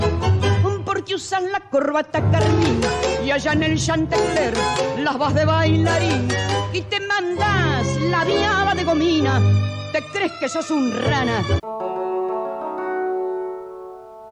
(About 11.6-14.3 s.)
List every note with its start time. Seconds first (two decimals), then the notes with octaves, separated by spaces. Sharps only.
11.63 A3
11.80 F#3
11.96 F#3
12.12 F#3
12.28 A3
12.45 C#4
12.61 D#4
12.78 F#4